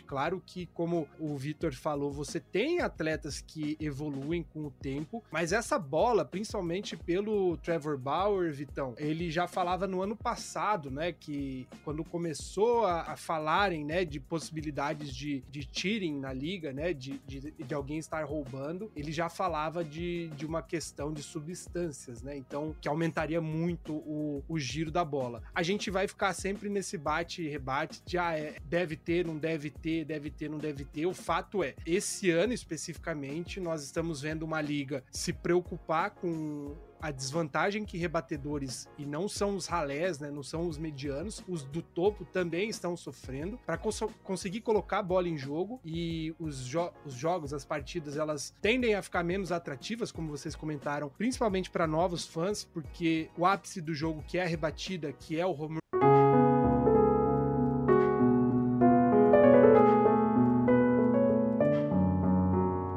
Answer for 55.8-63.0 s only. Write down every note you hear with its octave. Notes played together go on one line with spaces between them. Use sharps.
F#4
C#3 G#4
B3
C#2
A4
G#3 G#4
C#3
B3
G#3 F#4
B2
B2
B3 F4
G#3
D5
B2 C#5
B4
A4
A3 G#4
A3
B2
B2 B4
A3
C#5
A3
D3 D5
F#2
F#2
F#3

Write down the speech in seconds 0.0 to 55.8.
Claro que, como o Vitor falou, você tem atletas que evoluem com o tempo, mas essa bola, principalmente pelo Trevor Bauer, Vitão, ele já falava no ano passado, né, que quando começou a, a falarem, né, de possibilidades de, de cheating na liga, né, de, de, de, alguém estar roubando, ele já falava de, de uma questão de substâncias, né, então que aumentaria muito o, o giro da bola. A gente vai ficar sempre nesse bate e rebate de, ah, é, deve ter, não deve ter, deve ter, não deve ter. O fato é, esse ano especificamente, nós estamos vendo uma liga se preocupar com a desvantagem que rebatedores, e não são os ralés, né, não são os medianos, os do topo também estão sofrendo para cons conseguir colocar a bola em jogo e os, jo os jogos, as partidas, elas tendem a ficar menos atrativas, como vocês comentaram, principalmente para novos fãs, porque o ápice do jogo, que é a rebatida, que é o home